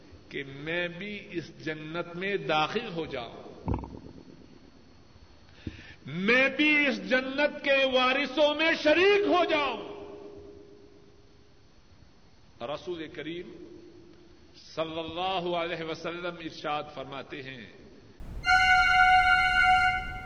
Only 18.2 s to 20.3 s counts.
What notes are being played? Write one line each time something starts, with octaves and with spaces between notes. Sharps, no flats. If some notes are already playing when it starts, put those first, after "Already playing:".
F#5 F6 C7